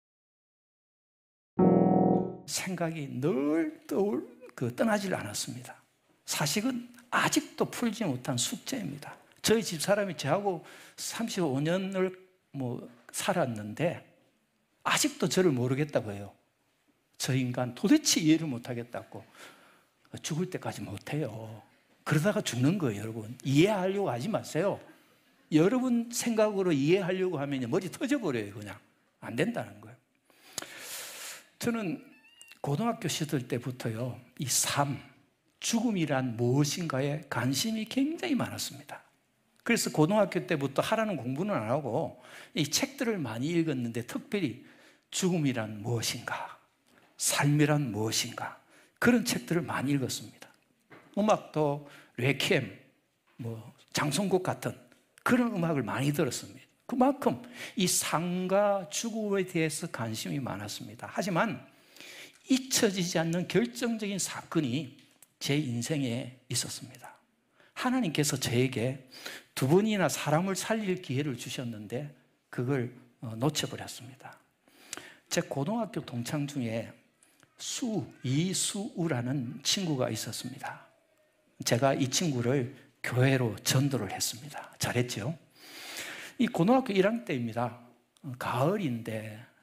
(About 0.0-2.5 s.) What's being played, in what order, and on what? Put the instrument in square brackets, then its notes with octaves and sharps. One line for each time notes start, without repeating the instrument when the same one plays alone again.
[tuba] E1 [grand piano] F#3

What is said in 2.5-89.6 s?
생각이 늘 떠올, 그, 떠나질 않았습니다. 사실은 아직도 풀지 못한 숙제입니다. 저희 집 사람이 저하고 35년을 뭐 살았는데 아직도 저를 모르겠다고 해요. 저 인간 도대체 이해를 못하겠다고. 죽을 때까지 못해요. 그러다가 죽는 거예요, 여러분. 이해하려고 하지 마세요. 여러분 생각으로 이해하려고 하면 머리 터져버려요, 그냥. 안 된다는 거예요. 저는 고등학교 시절 때부터요, 이 삶, 죽음이란 무엇인가에 관심이 굉장히 많았습니다. 그래서 고등학교 때부터 하라는 공부는 안 하고 이 책들을 많이 읽었는데 특별히 죽음이란 무엇인가, 삶이란 무엇인가, 그런 책들을 많이 읽었습니다. 음악도 레퀴엠, 뭐 장송곡 같은 그런 음악을 많이 들었습니다. 그만큼 이 삶과 죽음에 대해서 관심이 많았습니다. 하지만 잊혀지지 않는 결정적인 사건이 제 인생에 있었습니다. 하나님께서 저에게 두 번이나 사람을 살릴 기회를 주셨는데 그걸 어, 놓쳐버렸습니다. 제 고등학교 동창 중에 수, 이수우라는 친구가 있었습니다. 제가 이 친구를 교회로 전도를 했습니다. 잘했죠? 이 고등학교 1학년 때입니다. 가을인데